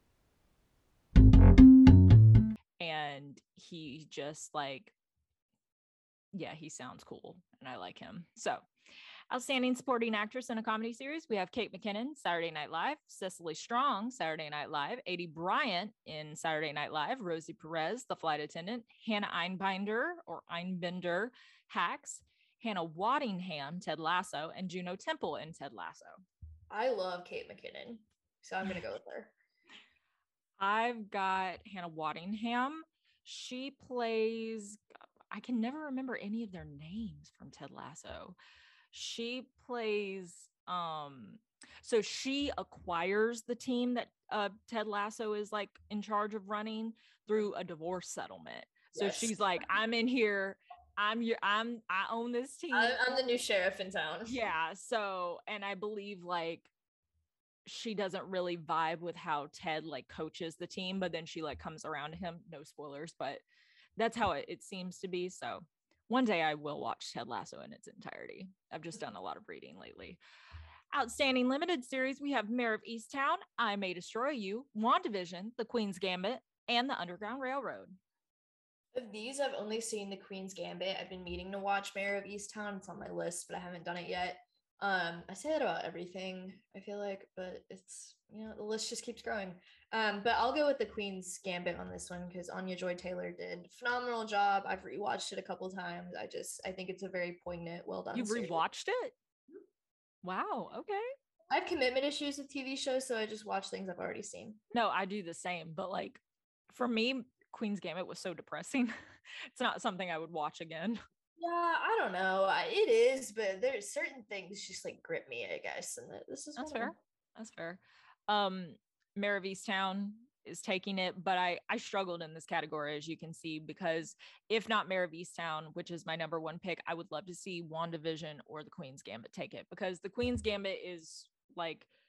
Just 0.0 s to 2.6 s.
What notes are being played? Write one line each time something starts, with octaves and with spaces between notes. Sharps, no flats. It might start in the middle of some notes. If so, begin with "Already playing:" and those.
G#1
F1
C4
F#2
A2
A3